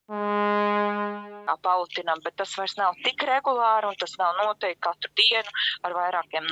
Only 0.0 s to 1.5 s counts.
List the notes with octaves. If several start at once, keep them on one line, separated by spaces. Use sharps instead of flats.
G#3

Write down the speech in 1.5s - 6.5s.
palutinām, bet tas vairs nav tik regulāri un tas nav noteikti katru dienu ar vairākiem